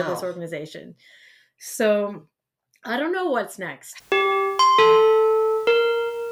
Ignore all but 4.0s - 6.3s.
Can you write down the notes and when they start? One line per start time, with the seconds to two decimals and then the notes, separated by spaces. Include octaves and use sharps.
4.12 G4
4.59 C6
4.78 A4
5.67 A#4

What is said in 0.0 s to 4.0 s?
of this organization. So I don't know what's next.